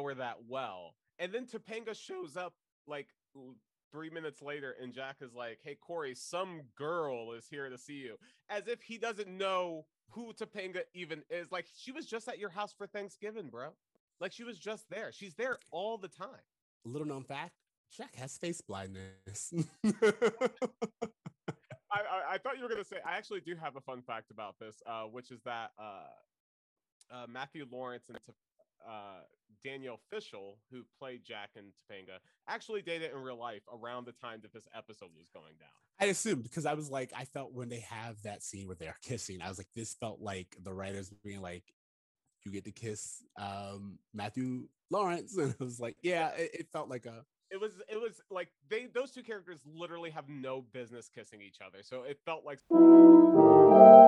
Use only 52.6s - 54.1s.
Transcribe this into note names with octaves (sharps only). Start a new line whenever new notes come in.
F#3 B3 D#4 E4
A2 D#3 G4
G3 A#3 C5 E5 G5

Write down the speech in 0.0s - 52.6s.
her that well, and then Topanga shows up like three minutes later, and Jack is like, "Hey, Cory, some girl is here to see you," as if he doesn't know who Topanga even is. Like she was just at your house for Thanksgiving, bro. Like she was just there. She's there all the time. Little known fact Jack has face blindness. I, I, I thought you were gonna say I actually do have a fun fact about this, uh, which is that uh, uh, Matthew Lawrence and uh, Danielle Fishel, who played Jack and Topanga, actually dated in real life around the time that this episode was going down. I assumed because I was like, I felt when they have that scene where they're kissing, I was like, this felt like the writers being like, you get to kiss um, Matthew Lawrence. And I was like, yeah, it, it felt like a it was it was like they those two characters literally have no business kissing each other so it felt like